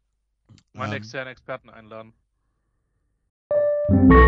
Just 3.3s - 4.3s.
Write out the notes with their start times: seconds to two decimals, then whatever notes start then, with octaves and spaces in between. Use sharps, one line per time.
3.51 D5
3.89 F#2 G3 C4
4.08 B1 E3 A4 C#6 A#6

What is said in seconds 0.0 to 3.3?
Meine Ähm, externen Experten einladen.